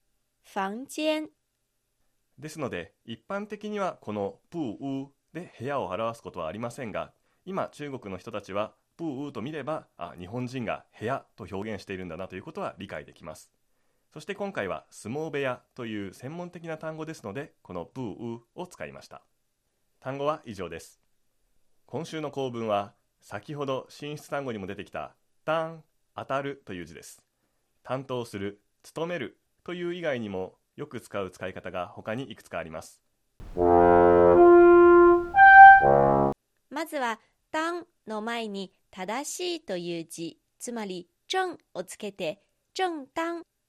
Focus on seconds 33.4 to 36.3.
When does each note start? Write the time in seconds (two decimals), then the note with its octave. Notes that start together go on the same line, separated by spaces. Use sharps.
33.58 F2
34.35 F4
35.35 G5
35.82 C#2